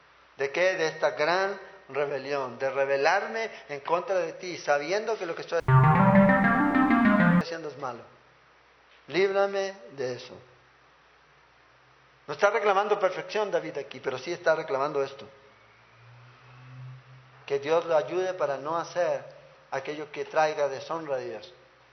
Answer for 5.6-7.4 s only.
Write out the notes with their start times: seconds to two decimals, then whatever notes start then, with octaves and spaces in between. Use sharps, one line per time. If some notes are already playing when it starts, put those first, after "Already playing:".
5.68 C3
5.84 D#3
5.95 F3
5.99 G3
6.15 G3
6.29 C4
6.44 A#3
6.55 C4
6.60 D4
6.75 C4
6.90 A#3
7.05 G#3
7.20 F3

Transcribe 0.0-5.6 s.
¿De qué? De esta gran rebelión, de rebelarme en contra de ti, sabiendo que lo que estoy